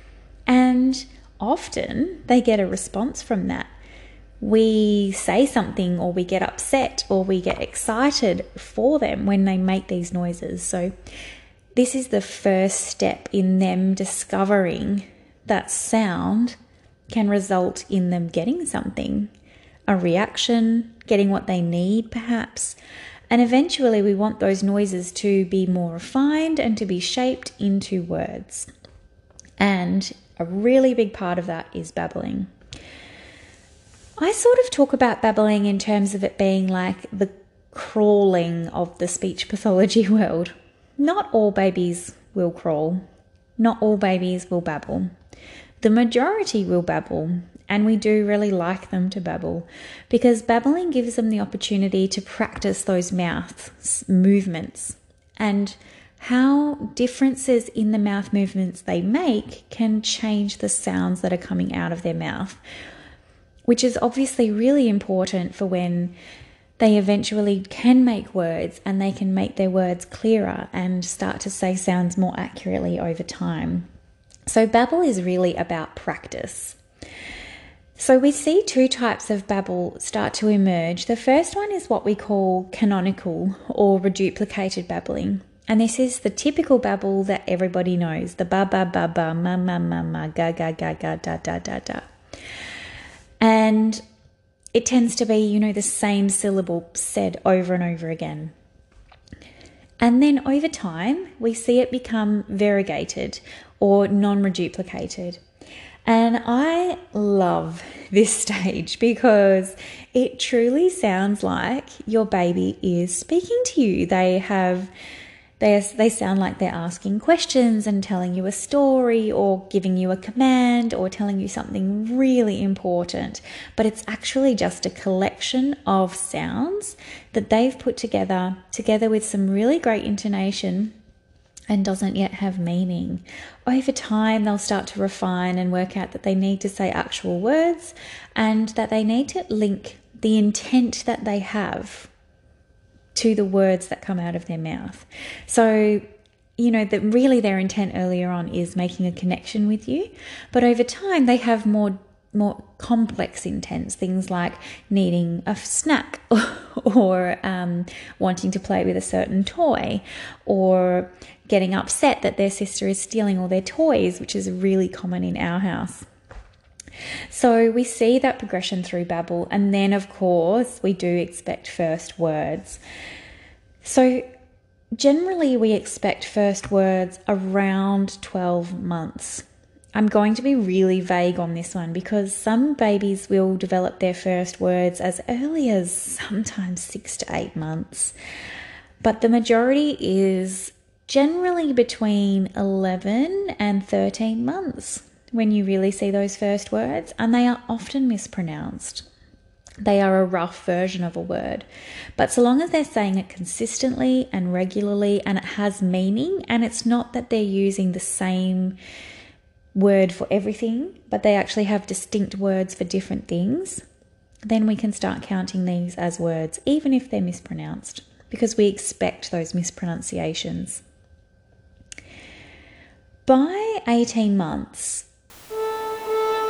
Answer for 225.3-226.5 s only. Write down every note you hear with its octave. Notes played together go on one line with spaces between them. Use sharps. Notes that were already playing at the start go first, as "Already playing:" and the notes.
A4
A4